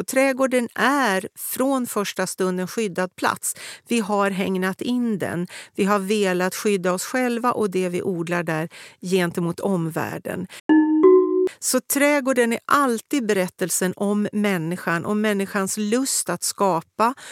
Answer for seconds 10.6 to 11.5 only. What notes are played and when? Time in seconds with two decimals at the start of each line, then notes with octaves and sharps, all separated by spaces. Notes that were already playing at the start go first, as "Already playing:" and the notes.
10.69 D#4
11.03 F#4